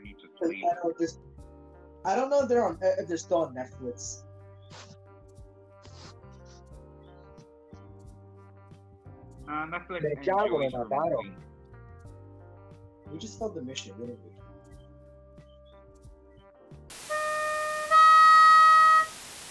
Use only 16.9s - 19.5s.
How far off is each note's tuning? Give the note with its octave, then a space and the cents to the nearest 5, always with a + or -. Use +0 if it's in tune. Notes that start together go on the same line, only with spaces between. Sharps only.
D#5 -30
D#5 +35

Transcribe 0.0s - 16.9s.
I need to I sleep. don't, just, I don't know if they're on if they're still on Netflix. Uh, Netflix Me and cago Joey en la for mano. movie. We just felt the mission, didn't we?